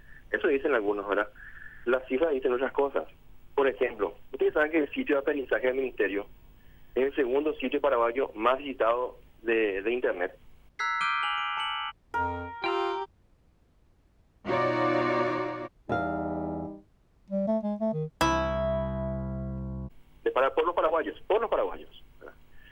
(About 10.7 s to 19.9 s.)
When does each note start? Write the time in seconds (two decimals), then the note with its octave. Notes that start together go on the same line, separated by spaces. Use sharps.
10.79 A#5 E6 F#6 G#6 B6 C7
11.01 D6 F6 G6 D7 D#7 G7
11.23 G#5 F7 F#7
11.38 D7
11.57 A5 C#7 F#7
12.14 F2 A#4
12.64 F4 G4 G5 A#5 E6
14.47 B2 D#4 F4 F#4 C#5 D5
15.89 E2 E3 G3 D#4 F5
17.30 G3
17.47 A3
17.63 G#3
17.80 A3
17.93 D#3
18.21 C2 E4